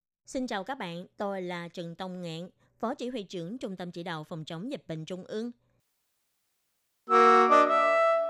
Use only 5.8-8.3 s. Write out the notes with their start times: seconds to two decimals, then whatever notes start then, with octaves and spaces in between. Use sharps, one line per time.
7.10 A#3 F#4 E6
7.50 D4 D#5 D6
7.68 E5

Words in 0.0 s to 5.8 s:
Xin chào các bạn, tôi là Trần Tông Ngạn, Phó Chỉ huy trưởng Trung tâm Chỉ đạo Phòng chống dịch bệnh Trung ương.